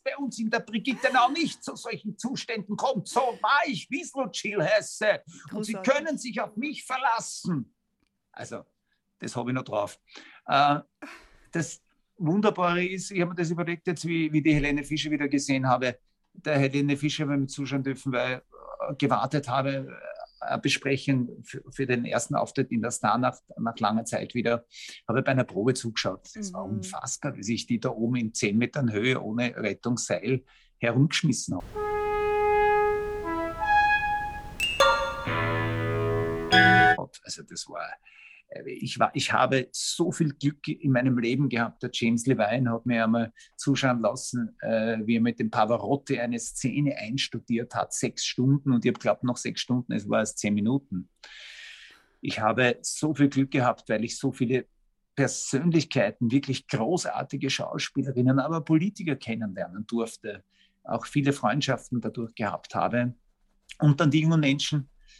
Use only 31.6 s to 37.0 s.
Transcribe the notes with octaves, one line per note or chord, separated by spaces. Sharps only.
G#4
E4
G#5
E7 F7
C#5 A#5 D6 F6
E2 A2
A#2 E3 F#3 G#4 F#5 G#6 A6